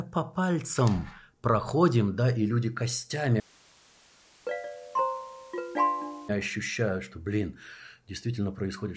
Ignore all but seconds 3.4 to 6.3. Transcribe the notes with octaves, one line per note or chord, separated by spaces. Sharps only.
B4 D5 F5
D5
C5 A#5 C6
F4 B4
D4 D5 F5 G#5 B5 C6
D4